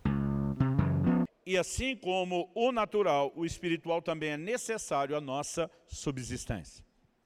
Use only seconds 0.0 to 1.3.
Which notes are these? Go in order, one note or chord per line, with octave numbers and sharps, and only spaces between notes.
C#2
C3
F#2 C#3 E3
F3 B3 C#4